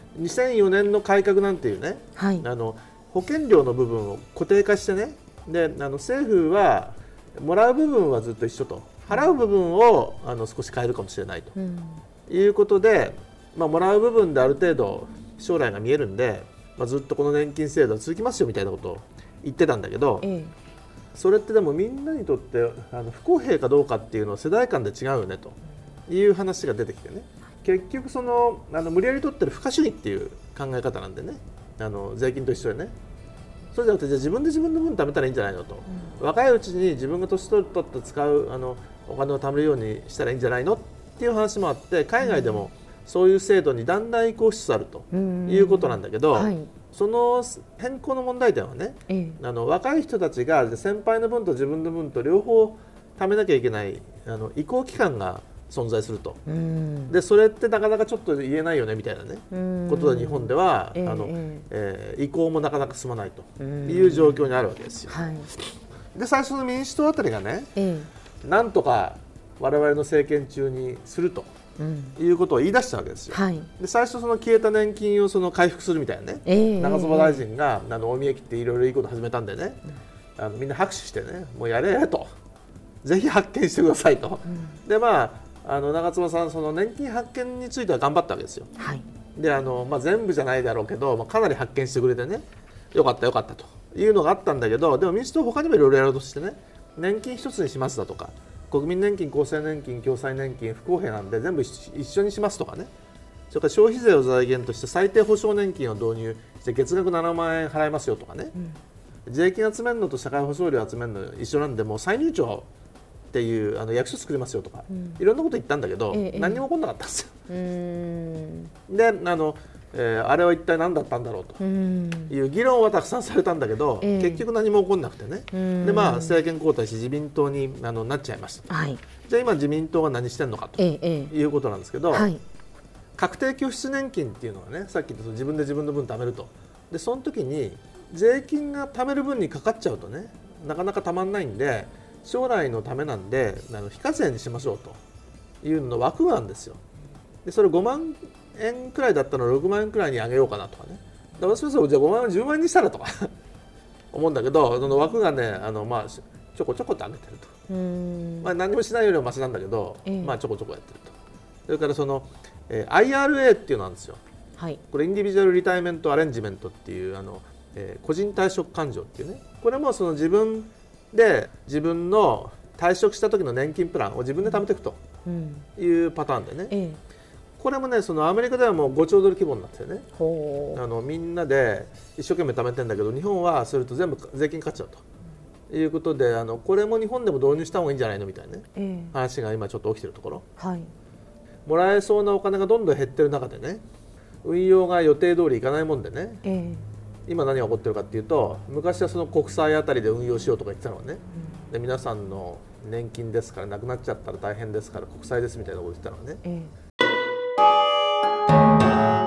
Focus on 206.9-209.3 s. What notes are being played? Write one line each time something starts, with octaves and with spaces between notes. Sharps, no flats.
B4
G#4 D5
G#5
D#2 A3 C#5
A2 F#3